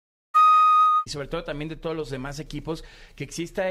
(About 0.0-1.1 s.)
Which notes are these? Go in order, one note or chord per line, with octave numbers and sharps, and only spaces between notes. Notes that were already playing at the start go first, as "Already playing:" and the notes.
D#6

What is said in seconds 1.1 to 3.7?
sobre todo también de todos los demás equipos, que exista